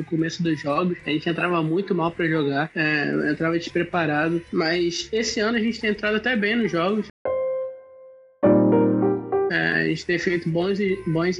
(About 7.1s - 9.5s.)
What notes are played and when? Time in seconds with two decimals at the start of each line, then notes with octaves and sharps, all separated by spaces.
7.25 C5
8.43 A#2 G3 C4 D#4 D5
8.72 A#4
9.02 G4
9.32 G4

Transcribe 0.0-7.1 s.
começo dos jogos. A gente entrava muito mal pra jogar, é, entrava despreparado. Mas esse ano a gente tem entrado até bem nos jogos,